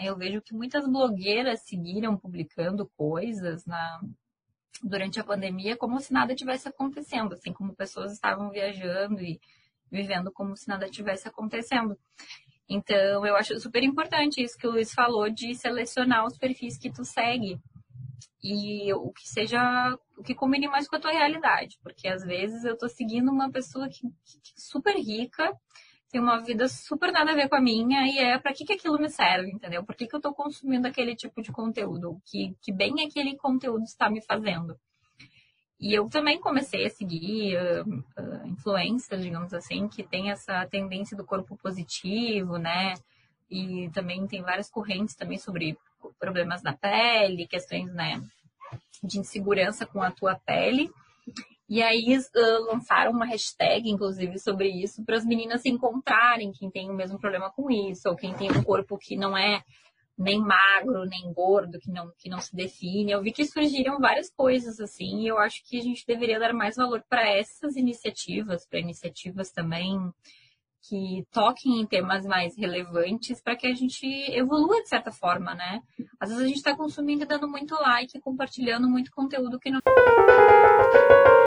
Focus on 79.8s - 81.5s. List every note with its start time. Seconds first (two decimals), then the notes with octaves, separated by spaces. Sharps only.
79.87 C5
79.97 B4
80.07 A#4
80.17 G4 A4
80.28 A4 B4
80.38 G#4 A#4
80.48 G#4 A#4
80.63 A4 B4
80.79 A#4 C5
80.94 B4 C#5
81.10 B4 C#5
81.25 A#4 C5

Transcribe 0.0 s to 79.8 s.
Eu vejo que muitas blogueiras seguiram publicando coisas na, durante a pandemia como se nada tivesse acontecendo, assim como pessoas estavam viajando e vivendo como se nada tivesse acontecendo. Então, eu acho super importante isso que o Luiz falou de selecionar os perfis que tu segue e o que seja, o que combine mais com a tua realidade, porque às vezes eu tô seguindo uma pessoa que, que, que super rica, tem uma vida super nada a ver com a minha e é para que que aquilo me serve, entendeu? Por que que eu tô consumindo aquele tipo de conteúdo? Que, que bem aquele conteúdo está me fazendo? E eu também comecei a seguir uh, uh, influencers, digamos assim, que tem essa tendência do corpo positivo, né? E também tem várias correntes também sobre problemas na pele, questões, né, de insegurança com a tua pele. E aí uh, lançaram uma hashtag, inclusive, sobre isso, para as meninas se encontrarem, quem tem o mesmo problema com isso, ou quem tem um corpo que não é nem magro, nem gordo, que não, que não se define. Eu vi que surgiram várias coisas assim, e eu acho que a gente deveria dar mais valor para essas iniciativas, para iniciativas também que toquem em temas mais relevantes para que a gente evolua de certa forma, né? Às vezes a gente está consumindo e dando muito like, compartilhando muito conteúdo que não